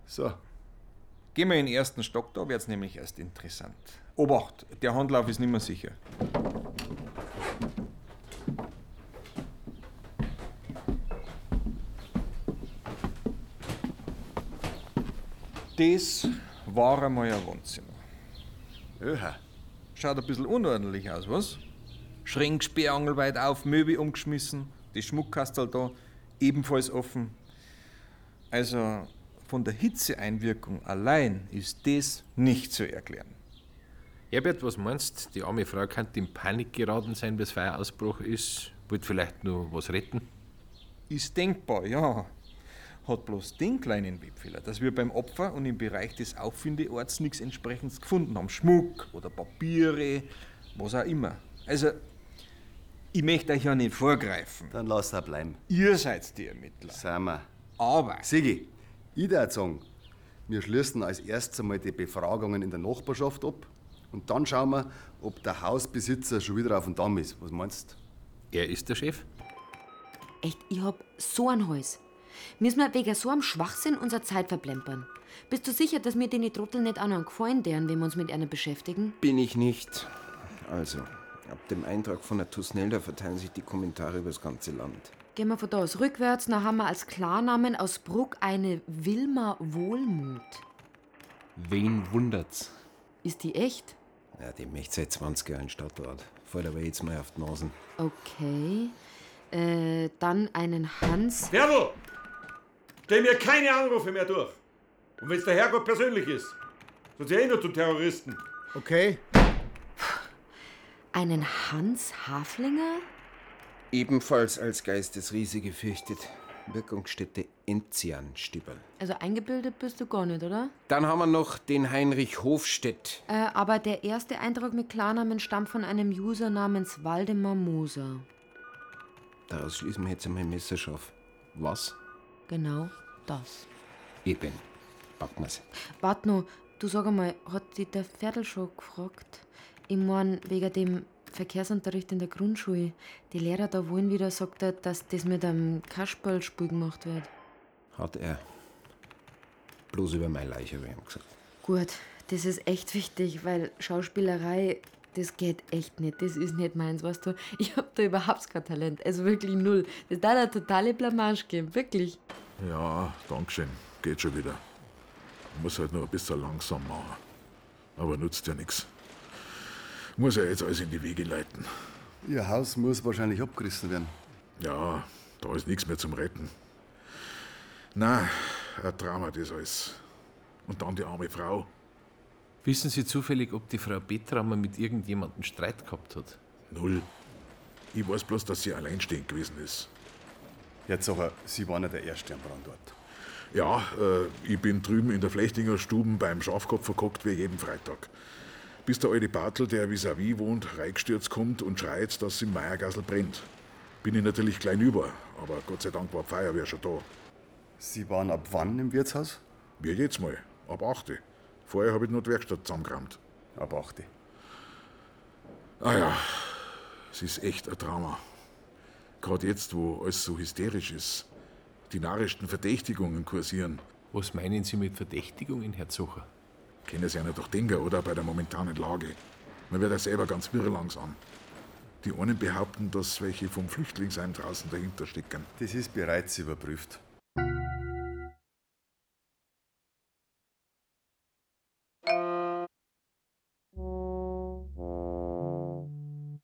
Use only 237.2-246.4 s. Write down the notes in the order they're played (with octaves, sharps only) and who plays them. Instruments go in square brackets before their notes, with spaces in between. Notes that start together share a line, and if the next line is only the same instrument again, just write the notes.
[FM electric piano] D2 B2 F4 F#5 F6 B6
[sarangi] F3 [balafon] E5 F5
[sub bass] C#2 [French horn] F#3
[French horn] F2
[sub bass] D3